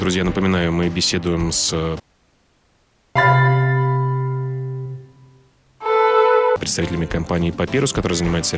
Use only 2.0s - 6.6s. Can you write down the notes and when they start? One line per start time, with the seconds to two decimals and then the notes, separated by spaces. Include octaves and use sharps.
3.15 C3 F5 B5 A6
5.83 A4 B4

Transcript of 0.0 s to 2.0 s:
Друзья, напоминаю, мы беседуем с